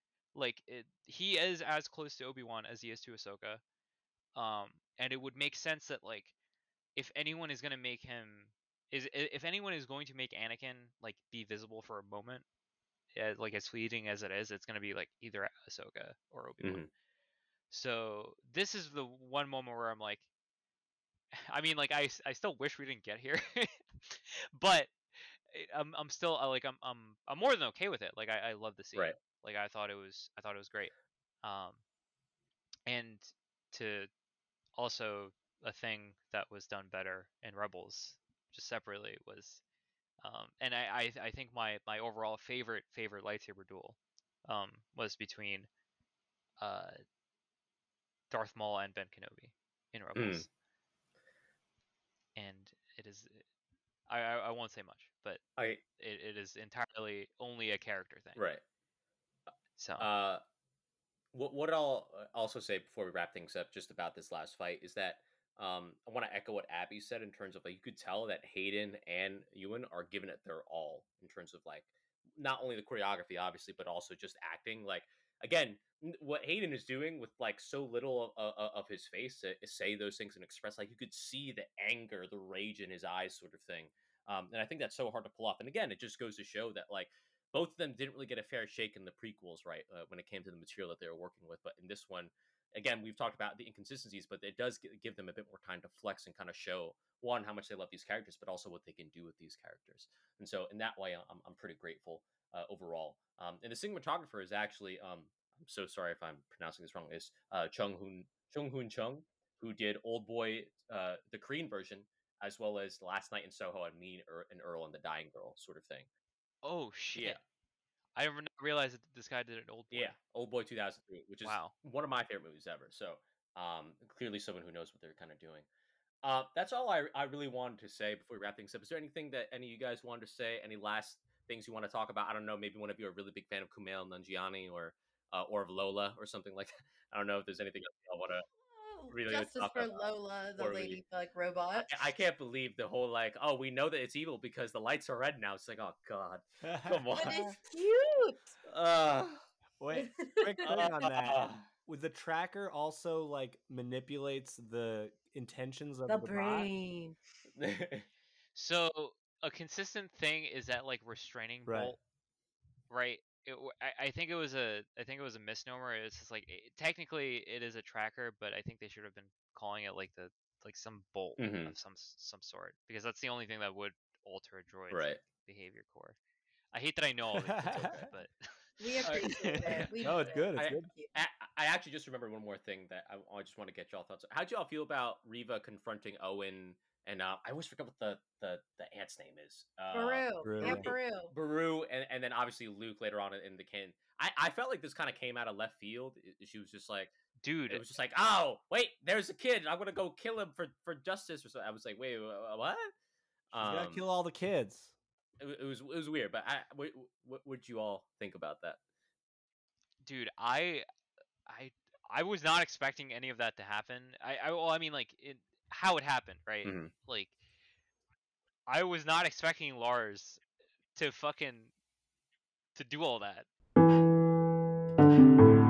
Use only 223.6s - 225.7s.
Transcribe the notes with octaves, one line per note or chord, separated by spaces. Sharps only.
E3
D3
C3
A2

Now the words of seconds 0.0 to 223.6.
Like it, he is as close to obi-wan as he is to ahsoka um and it would make sense that like if anyone is going to make him is if anyone is going to make anakin like be visible for a moment as, like as fleeting as it is it's going to be like either ahsoka or obi-wan. Mhm. So this is the one moment where I'm like, I mean, like I, I still wish we didn't get here, but I'm I'm still uh, like I'm I'm I'm more than okay with it. Like I, I love the scene. Right. Like I thought it was I thought it was great. Um, and to also a thing that was done better in Rebels, just separately was, um, and I I, I think my my overall favorite favorite lightsaber duel, um, was between, uh, Darth Maul and Ben Kenobi in Rebels. And it is, I, I I won't say much, but I it, it is entirely only a character thing. right. So Uh, what what I'll also say before we wrap things up, just about this last fight, is that um, I want to echo what Abby said in terms of like you could tell that Hayden and Ewan are giving it their all in terms of like not only the choreography, obviously, but also just acting. Like again, what Hayden is doing with like so little of, of, of his face to say those things and express, like you could see the anger, the rage in his eyes, sort of thing. Um, and I think that's so hard to pull off. And again, it just goes to show that like both of them didn't really get a fair shake in the prequels, right? Uh, when it came to the material that they were working with, but in this one, again, we've talked about the inconsistencies, but it does give them a bit more time to flex and kind of show one how much they love these characters, but also what they can do with these characters. And so, in that way, I'm I'm pretty grateful uh, overall. Um, and the cinematographer is actually, um, I'm so sorry if I'm pronouncing this wrong, is uh, Chung Hoon Chung Hoon Chung, who did Old Boy, uh, the Korean version, as well as Last Night in Soho and Me and Earl- and Earl and the Dying Girl, sort of thing. oh shit, Yeah. I never realized that this guy did an old. Boy. Yeah, Old Boy 2003, which is Wow. one of my favorite movies ever. So, um, clearly someone who knows what they're kind of doing. Uh, that's all I, I really wanted to say before we wrap things up. Is there anything that any of you guys wanted to say? Any last things you want to talk about? I don't know. Maybe one of you are a really big fan of Kumail Nanjiani or uh, or of Lola or something like that. I don't know if there's anything else y'all want to. Really Justice talk for about Lola, the before we- ladybug robot. I, I can't believe the whole like, oh, we know that it's evil because the lights are red now. It's like, oh god, come on. But it's cute. Uh, Wait, quick thing on that. With the tracker also like manipulates the intentions of The the, brain. So a consistent thing is that like restraining Right. bolt, right? It, w- I, I think it was a I think it was a misnomer. It's just like it, technically it is a tracker, but I think they should have been calling it like the like some bolt Mhm. of some some sort because that's the only thing that would alter a droid's Right. behavior core. I hate that I know all these details, but We appreciate it. We No, it's good. It's I- good. I, I actually just remembered one more thing that I, I just want to get y'all thoughts. How'd y'all feel about Reva confronting Owen? And uh, I always forget what the, the, the aunt's name is. Uh, Beru. Beru. Yeah, Beru. Beru, and, and then obviously Luke later on in, in the can. I, I felt like this kind of came out of left field. It- she was just like, dude, it was just like, oh wait, there's a kid. I'm gonna go kill him for for justice or something. I was like, wait, wha- what? You gotta Um, kill all the kids. it, it was it was weird, but I, what, what would you all think about that? dude i i i was not expecting any of that to happen i i well i mean like it how it happened right? Mhm. like i was not expecting lars to fucking to do all that.